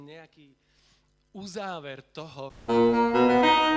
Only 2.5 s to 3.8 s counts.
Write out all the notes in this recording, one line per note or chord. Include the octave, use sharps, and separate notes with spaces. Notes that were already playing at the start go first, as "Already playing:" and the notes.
A#2
A#3
B2
B3
D#4